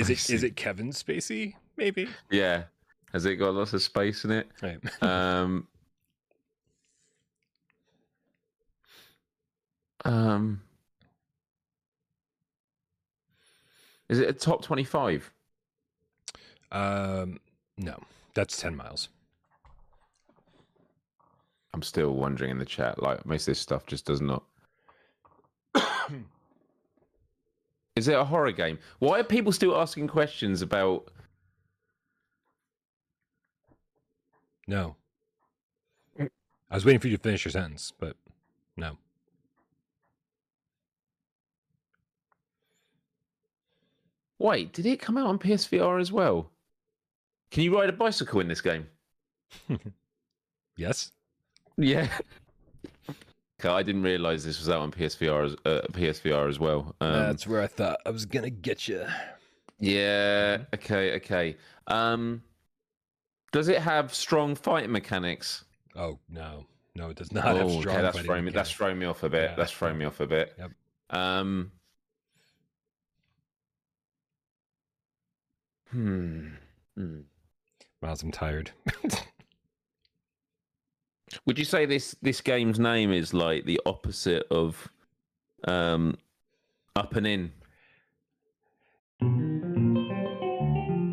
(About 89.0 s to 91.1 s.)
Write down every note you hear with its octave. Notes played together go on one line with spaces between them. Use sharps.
B2
D#3
F3
A#2
C5
G3
C5
F#4
D2
G4
F3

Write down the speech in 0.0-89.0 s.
it is it Kevin Spacey? Maybe. Yeah. Has it got lots of space in it? Right. Um. um. Is it a top twenty-five? Um. No. That's ten miles. I'm still wondering in the chat. Like most of this stuff just does not. Is it a horror game? Why are people still asking questions about? No. I was waiting for you to finish your sentence, but no. Wait, did it come out on PSVR as well? Can you ride a bicycle in this game? Yes. Yeah. I didn't realize this was out on PSVR as uh, PSVR as well. Um, That's where I thought I was gonna get you. yeah. Okay. Okay. Um, does it have strong fighting mechanics? Oh no, no, it does not have Oh, strong. okay, that's throwing me. That's throwing me off a bit. Yeah. That's throwing me off a bit. Yep. Um. Hmm. Hmm. Miles, I'm tired. Would you say this this game's name is like the opposite of um, up and in?